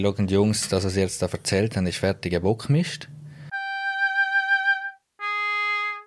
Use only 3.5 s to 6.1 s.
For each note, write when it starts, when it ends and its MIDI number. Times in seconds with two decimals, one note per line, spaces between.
3.53 4.93 79
5.21 6.00 68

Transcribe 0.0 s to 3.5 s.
schauen Jungs, das, was ihr jetzt da erzählt habt, ist fertiger Bockmist?